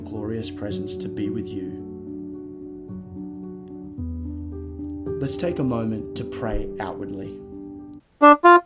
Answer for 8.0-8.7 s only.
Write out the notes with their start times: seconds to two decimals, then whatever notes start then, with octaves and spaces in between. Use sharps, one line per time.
8.22 D4
8.44 F4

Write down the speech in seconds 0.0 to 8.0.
glorious presence to be with you. Let's take a moment to pray outwardly.